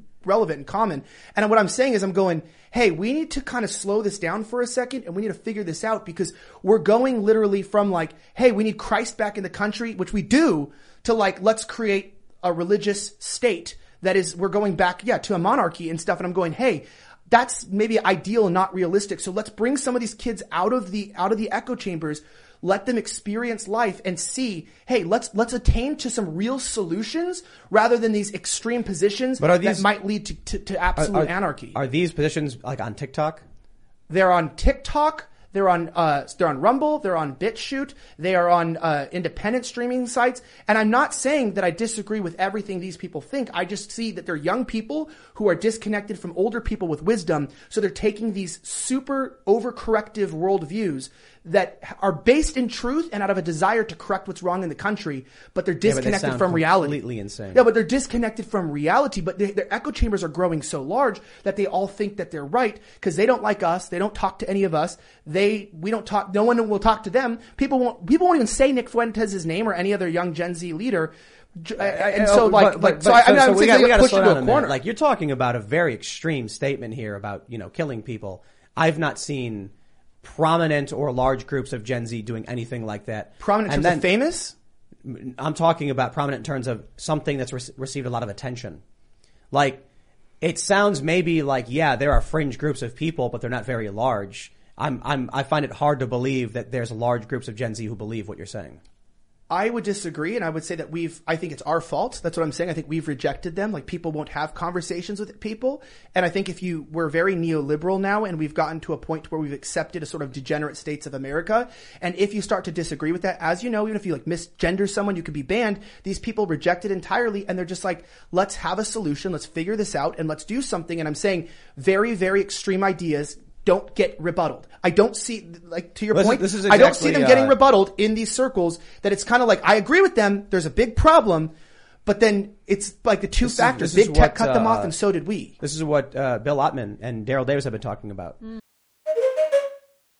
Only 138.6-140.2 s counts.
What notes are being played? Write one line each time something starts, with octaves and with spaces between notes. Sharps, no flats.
D#5
A#4
C5
D#5
C#5